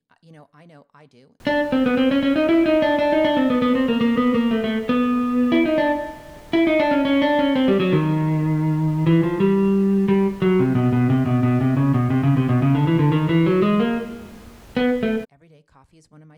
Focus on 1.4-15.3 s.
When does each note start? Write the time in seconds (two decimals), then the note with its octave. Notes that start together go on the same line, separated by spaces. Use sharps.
1.47 D4
1.72 C4
1.86 B3
1.97 C4
2.11 C#4
2.23 C#4
2.36 D#4
2.49 E4
2.66 D#4
2.82 D4
2.99 D4
3.12 D#4
3.25 D4
3.37 C4
3.50 B3
3.62 B3
3.75 C4
3.88 A#3
4.01 A#3
4.17 B3
4.34 A#3
4.51 A3
4.64 A3
4.89 B3
5.52 E4
5.66 D#4
5.78 D4
6.53 E4
6.67 D#4
6.80 D4
6.91 C#4
7.05 C#4
7.22 D4
7.39 C#4
7.55 C4
7.68 G3
7.80 F#3
7.92 D#3
9.07 E3
9.23 F3
9.40 G3
10.08 G3
10.42 F#3
10.59 C3
10.75 B2
10.93 B2
11.10 C3
11.26 B2
11.43 B2
11.61 C3
11.77 C#3
11.94 B2
12.10 C3
12.23 C#3
12.37 C3
12.49 B2
12.62 C#3
12.75 D3
12.87 E3
12.99 D3
13.12 D#3
13.29 E3
13.46 F#3
13.62 G#3
13.80 A#3
14.77 B3
15.03 A3